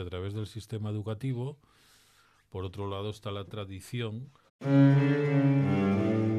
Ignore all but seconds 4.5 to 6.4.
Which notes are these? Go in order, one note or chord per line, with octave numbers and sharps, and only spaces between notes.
C#3
D3
C#3
G2
A2